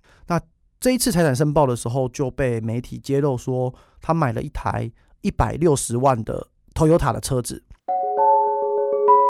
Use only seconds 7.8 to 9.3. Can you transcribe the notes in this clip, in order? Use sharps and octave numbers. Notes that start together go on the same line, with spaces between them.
C#5 F#5
G#4
C#5 A5
G#4
C#5
G#4
C#5
G#4
C#5 B5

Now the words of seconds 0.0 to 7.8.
那这一次财产申报的时候，就被媒体揭露说，他买了一台 一百六十万的 Toyota 的车子，